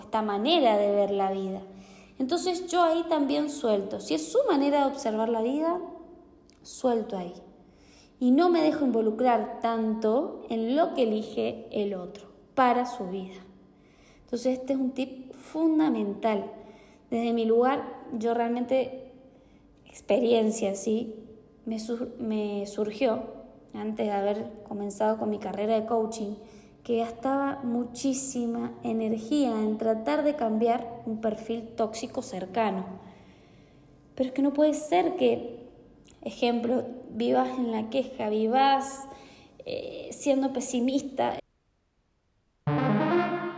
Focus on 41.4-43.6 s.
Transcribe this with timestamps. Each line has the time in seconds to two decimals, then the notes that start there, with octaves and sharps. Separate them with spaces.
42.67 D3
42.78 C4
42.89 G#3
43.00 D#4
43.11 F4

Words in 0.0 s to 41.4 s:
esta manera de ver la vida. Entonces yo ahí también suelto. Si es su manera de observar la vida, suelto ahí. Y no me dejo involucrar tanto en lo que elige el otro para su vida. Entonces este es un tip fundamental. Desde mi lugar, yo realmente experiencia, ¿sí? Me, surgió, antes de haber comenzado con mi carrera de coaching, que gastaba muchísima energía en tratar de cambiar un perfil tóxico cercano. Pero es que no puede ser que, ejemplo, vivas en la queja, vivas eh, siendo pesimista,